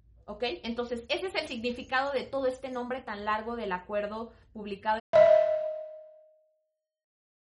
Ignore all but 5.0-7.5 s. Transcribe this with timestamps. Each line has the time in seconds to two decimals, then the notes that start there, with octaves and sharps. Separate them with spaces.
5.13 D#5 E5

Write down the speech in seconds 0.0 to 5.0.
¿ok? Entonces, ese es el significado de todo este nombre tan largo del acuerdo publicado